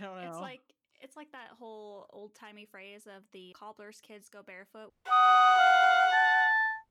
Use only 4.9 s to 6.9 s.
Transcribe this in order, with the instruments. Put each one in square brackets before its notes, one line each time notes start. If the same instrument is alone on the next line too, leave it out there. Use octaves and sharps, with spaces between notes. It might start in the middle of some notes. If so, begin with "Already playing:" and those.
[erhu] F#5 [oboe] D#6
[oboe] F5
A5